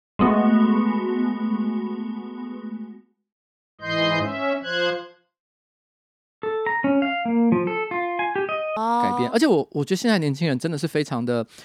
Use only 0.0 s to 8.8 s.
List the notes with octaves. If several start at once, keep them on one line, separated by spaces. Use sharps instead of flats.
G#3 A3 B3 F#4
G#2 E3 D#5 C6 G6
C#4 E5
F3 C5 F#6 G#6
A4
A#5
C#4
F5
A#3
F3
A4
F4
G#5
G4
D#5